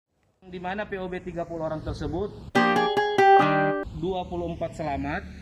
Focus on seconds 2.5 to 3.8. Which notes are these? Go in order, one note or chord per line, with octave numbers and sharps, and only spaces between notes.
F3 A#3 D4 G4
G#4
G#4
G4
D#3 G3 D4